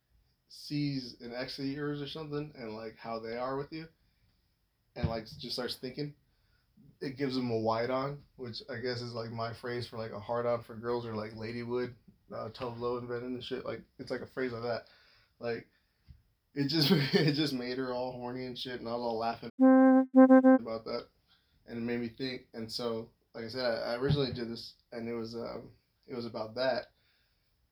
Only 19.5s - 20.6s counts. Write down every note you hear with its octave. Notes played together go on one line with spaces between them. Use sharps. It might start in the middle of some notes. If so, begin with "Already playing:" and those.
C4
C4
C4
C4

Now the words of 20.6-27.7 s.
about that, and it made me think. And so, like I said, I, I originally did this, and it was um it was about that.